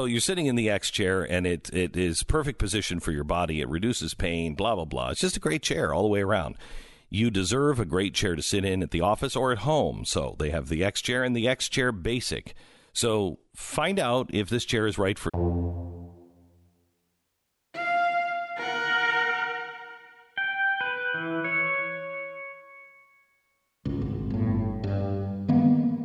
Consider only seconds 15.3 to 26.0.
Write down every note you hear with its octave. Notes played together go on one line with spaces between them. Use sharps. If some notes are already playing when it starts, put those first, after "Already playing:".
F2
F5
A#4 F#5
G5
B4
E3
C#5
G#1 C#2
G#1
G1 A2
G2
D#3 G#3 A#3 B3